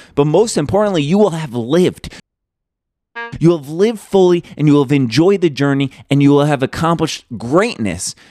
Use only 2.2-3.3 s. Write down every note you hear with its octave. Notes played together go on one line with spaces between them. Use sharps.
A#3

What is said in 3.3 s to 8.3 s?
You will have lived fully and you will have enjoyed the journey and you will have accomplished greatness.